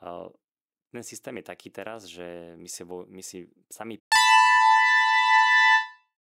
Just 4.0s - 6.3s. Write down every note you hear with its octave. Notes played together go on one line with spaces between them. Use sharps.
A5 B5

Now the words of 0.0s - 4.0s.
Ten systém je taký teraz, že my si, my si sami